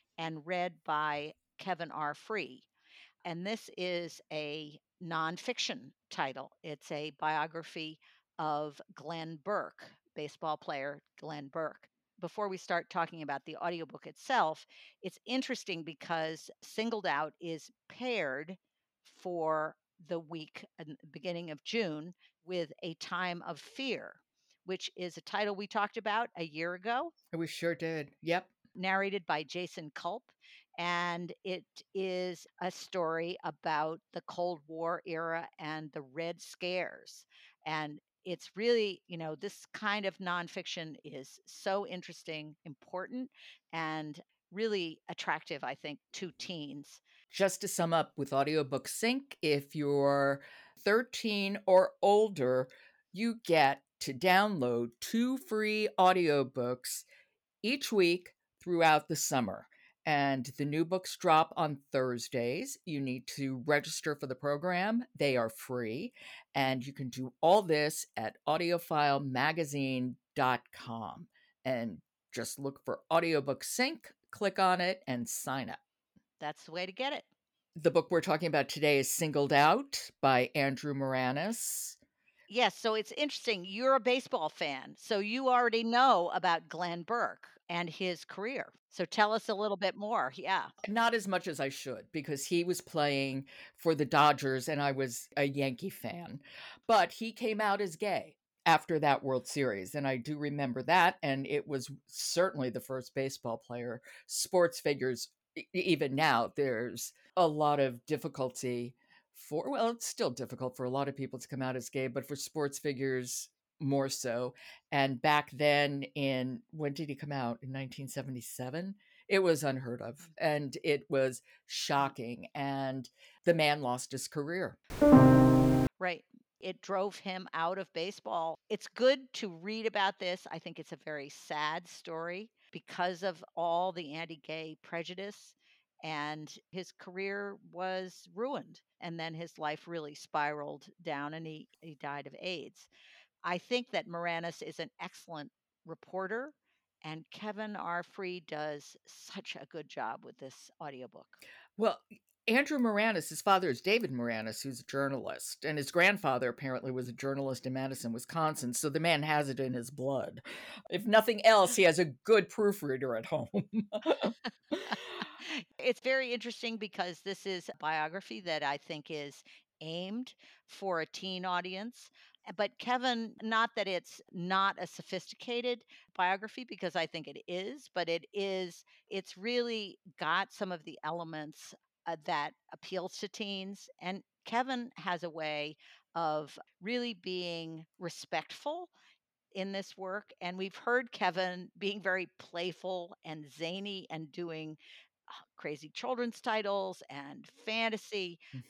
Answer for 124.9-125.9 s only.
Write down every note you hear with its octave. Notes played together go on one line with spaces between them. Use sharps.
D4
C3 D#3 C4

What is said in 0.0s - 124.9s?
and read by Kevin R. Free. And this is a nonfiction title, it's a biography of Glenn Burke, baseball player Glenn Burke before we start talking about the audiobook itself, it's interesting because Singled Out is paired for the week beginning of June with A Time of Fear, which is a title we talked about a year ago. Oh, we sure did. Yep. Narrated by Jason Culp. And it is a story about the Cold War era and the Red Scares. And it's really, you know, this kind of nonfiction is so interesting, important, and really attractive, I think, to teens. Just to sum up with Audiobook Sync, if you're 13 or older, you get to download two free audiobooks each week throughout the summer and the new books drop on Thursdays. You need to register for the program, they are free. And you can do all this at audiofilemagazine.com and just look for Audiobook Sync, click on it, and sign up. That's the way to get it. The book we're talking about today is Singled Out by Andrew Maraniss. Yes, so it's interesting. You're a baseball fan, so you already know about Glenn Burke and his career. So tell us a little bit more. Yeah. Not as much as I should because he was playing for the Dodgers and I was a Yankee fan. But he came out as gay after that World Series. And I do remember that. And it was certainly the first baseball player. Sports figures, even now, there's a lot of difficulty for, well, it's still difficult for a lot of people to come out as gay, but for sports figures, more so. And back then, in when did he come out? In 1977? It was unheard of mm. and it was shocking. And the man lost his career.